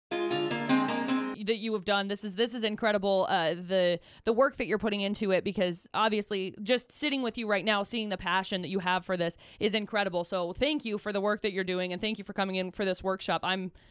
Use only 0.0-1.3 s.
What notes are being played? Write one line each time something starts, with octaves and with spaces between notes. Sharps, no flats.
G#3 F4
D3 F4
D3 A#3
G#3 C4
G#3 A#3
G#3 C4